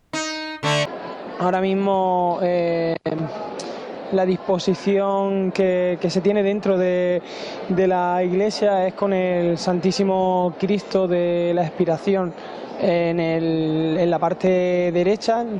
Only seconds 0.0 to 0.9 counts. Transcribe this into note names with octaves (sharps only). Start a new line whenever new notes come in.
D#4
D3 A3 D4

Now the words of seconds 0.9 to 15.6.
Ahora mismo eh, la disposición que, se tiene dentro de, la iglesia es con el Santísimo Cristo de la Expiración en, el, la parte derecha,